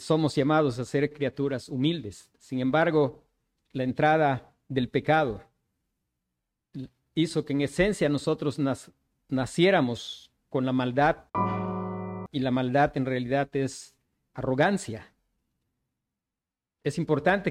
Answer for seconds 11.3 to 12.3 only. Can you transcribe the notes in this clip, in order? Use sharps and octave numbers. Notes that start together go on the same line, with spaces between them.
G#2 F#3 B5 D6